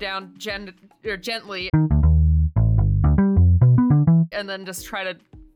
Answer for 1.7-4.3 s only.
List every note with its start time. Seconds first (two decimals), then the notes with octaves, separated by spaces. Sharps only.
1.74 D#3
1.91 D2
2.03 D#2
2.56 A1
2.78 G1
3.04 D2
3.18 G3
3.37 F2
3.62 B2
3.78 B3
3.90 D3
4.07 E3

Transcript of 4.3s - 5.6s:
and then just try to